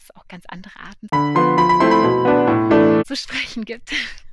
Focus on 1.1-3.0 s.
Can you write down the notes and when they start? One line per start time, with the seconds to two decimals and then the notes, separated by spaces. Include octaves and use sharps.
1.12 D3 B5
1.35 F3 B3 C6
1.57 F3 B5
1.69 B5
1.80 A3 C4 E4 C6
1.91 B5
2.03 B2
2.25 B3 D4
2.47 A2
2.70 E3 A3 D4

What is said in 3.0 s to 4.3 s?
zu sprechen gibt.